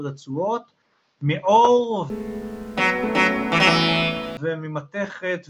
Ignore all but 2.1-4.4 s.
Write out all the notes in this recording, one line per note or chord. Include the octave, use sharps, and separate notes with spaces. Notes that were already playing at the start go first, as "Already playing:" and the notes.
Already playing: G#3 A3 B3
F#3 B3
A3
F#3 C#4
B3
E3 B3
F#3
E3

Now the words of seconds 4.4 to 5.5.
וממתכת